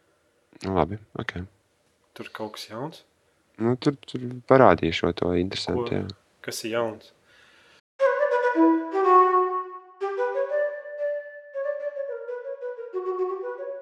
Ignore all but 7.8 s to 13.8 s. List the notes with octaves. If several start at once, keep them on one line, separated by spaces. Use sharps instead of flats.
C#5
B4
D5
B4
B4
E4
G4
F#4
G4
B4
C#5
D5
D5
C#5
D5
D5
C#5
B4
A#4
B4
C#5
B4
A#4
F#4
F#4
F#4
G4
B4
C#5